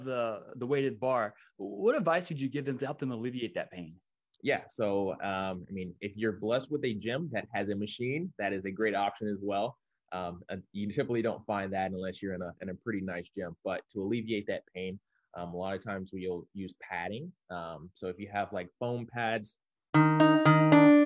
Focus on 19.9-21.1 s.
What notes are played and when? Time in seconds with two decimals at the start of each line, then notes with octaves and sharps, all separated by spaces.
19.94 D#3
20.20 D#4
20.45 D#3
20.72 D4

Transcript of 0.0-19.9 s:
the the weighted bar. What advice would you give them to help them alleviate that pain? Yeah so um, i mean if you're blessed with a gym that has a machine that is a great option as well. Um, you typically don't find that unless you're in a, in a pretty nice gym. But to alleviate that pain um, a lot of times we'll use padding. Um, so if you have like foam pads